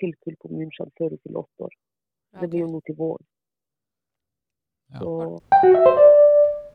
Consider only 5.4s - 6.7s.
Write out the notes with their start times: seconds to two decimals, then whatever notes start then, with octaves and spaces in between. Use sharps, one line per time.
5.52 G5
5.63 F#4
5.75 E5
5.86 C5
5.97 D5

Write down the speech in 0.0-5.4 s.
til kull på Munskjell før hun fyller åtte år. Okay. Det blir jo nå til våren. Ja.